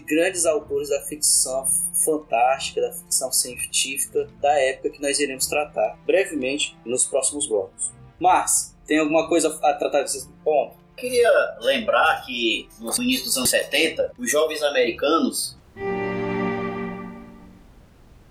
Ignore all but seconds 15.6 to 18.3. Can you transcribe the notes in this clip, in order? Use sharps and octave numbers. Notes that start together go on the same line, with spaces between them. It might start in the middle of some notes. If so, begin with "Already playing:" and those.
A#2 F#3 A#3 D4 G4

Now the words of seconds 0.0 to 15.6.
grandes autores da ficção fantástica, da ficção científica da época que nós iremos tratar brevemente nos próximos blocos. Mas, tem alguma coisa a tratar desse ponto? Queria lembrar que no início dos anos 70, os jovens americanos,